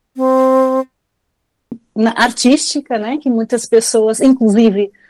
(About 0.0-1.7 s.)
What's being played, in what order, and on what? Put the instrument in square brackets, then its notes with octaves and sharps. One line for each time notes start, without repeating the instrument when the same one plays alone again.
[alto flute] C4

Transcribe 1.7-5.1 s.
na- artística, né, que muitas pessoas, inclusive